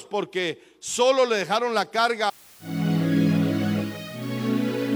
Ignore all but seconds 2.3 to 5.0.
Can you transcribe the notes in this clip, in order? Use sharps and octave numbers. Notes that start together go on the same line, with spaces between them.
G#2 E3 G#3 C#4 F#5
G#5
F#5
D#5
B2 A3 C#4 C#5
B4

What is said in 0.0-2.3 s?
porque solo le dejaron la carga